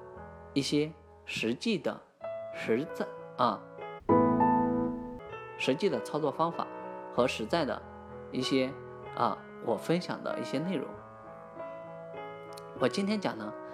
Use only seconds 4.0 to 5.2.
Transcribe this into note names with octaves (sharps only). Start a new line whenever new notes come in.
A2 E3 B3 B5
A5